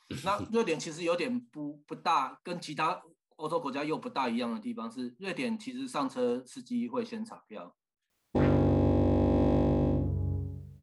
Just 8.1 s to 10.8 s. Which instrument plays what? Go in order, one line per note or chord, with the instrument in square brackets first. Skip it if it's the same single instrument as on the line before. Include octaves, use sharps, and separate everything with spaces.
[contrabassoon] G1 [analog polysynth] C2 F#2 C#3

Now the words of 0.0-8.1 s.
那瑞典其实有点不不大，跟其他欧洲国家又不大一样的地方是，瑞典其实上车司机会先查票。